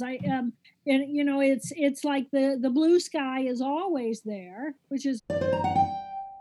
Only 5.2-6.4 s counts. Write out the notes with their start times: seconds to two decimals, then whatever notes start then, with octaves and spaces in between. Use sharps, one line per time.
5.30 D5
5.41 C5
5.53 A#5
5.64 F#5
5.75 G5